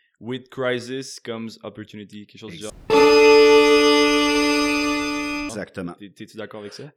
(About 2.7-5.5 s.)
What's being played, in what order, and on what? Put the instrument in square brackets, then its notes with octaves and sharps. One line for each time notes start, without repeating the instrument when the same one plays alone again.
[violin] D4 D#6 [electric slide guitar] A4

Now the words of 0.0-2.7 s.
«with crisis comes opportunity, quelque chose du genre.